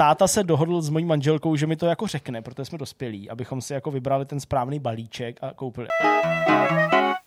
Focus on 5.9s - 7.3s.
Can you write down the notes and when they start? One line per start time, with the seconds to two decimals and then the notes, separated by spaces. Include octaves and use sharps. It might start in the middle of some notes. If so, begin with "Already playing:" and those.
Already playing: E5
6.00 A#3 D#4 G#4
6.23 E2
6.46 C#3 G#3 D#4 F#4
6.61 C#5
6.69 E3
6.75 D#5
6.88 G#3 C#4 F#4 E5
7.02 F#5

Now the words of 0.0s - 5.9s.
Táta se dohodl s mojí manželkou, že mi to jako řekne, protože jsme dospělí, abychom si jako vybrali ten správný balíček a koupili.